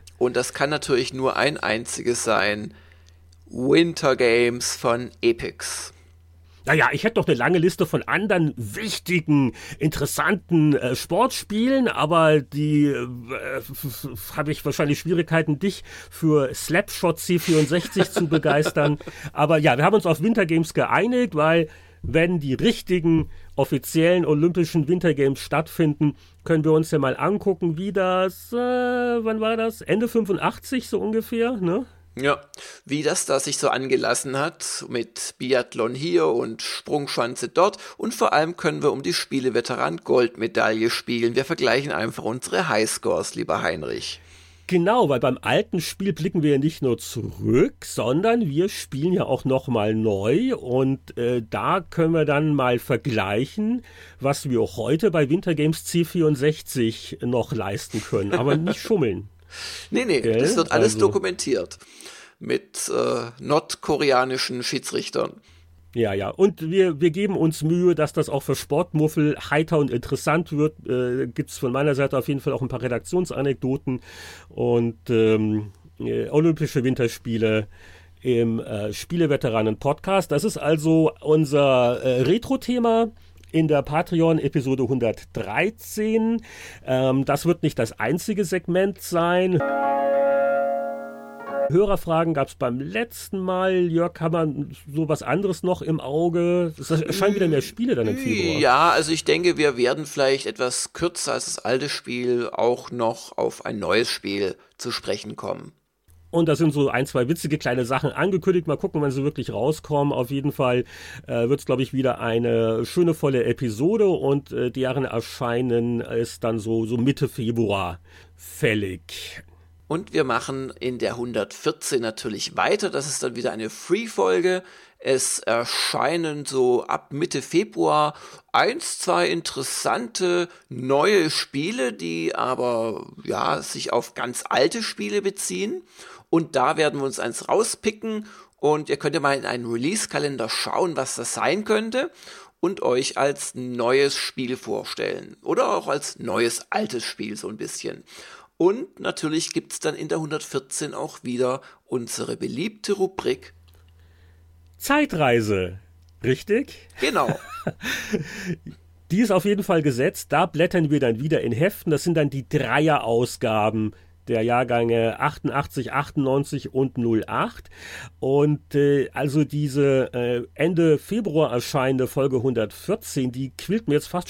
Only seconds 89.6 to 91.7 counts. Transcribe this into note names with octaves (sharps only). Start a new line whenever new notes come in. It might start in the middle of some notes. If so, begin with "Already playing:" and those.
Already playing: C#3 A#3 D#4 G#4 A#4 D#5 F5
G#5
C#5
C#5
F5
A#4
A#2 G#3 C#4 C#5